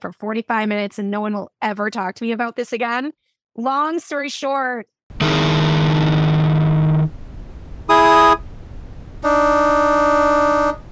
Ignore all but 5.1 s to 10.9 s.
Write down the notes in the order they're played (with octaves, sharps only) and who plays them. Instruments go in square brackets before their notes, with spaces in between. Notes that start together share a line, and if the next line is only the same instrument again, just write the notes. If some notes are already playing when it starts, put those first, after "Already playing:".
[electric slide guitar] D#3 D#4 E4 G#4 A#4
[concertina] E4 G#4 D#6
[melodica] D4 D#4